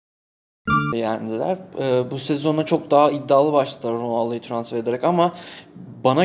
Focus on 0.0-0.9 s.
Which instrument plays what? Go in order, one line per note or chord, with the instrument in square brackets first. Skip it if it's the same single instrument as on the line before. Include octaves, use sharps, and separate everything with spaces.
[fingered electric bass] D3 A3 [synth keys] D6 F6